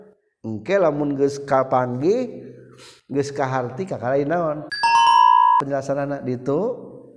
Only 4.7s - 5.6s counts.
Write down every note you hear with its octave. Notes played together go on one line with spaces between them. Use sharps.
G#6
A#5
C6
B5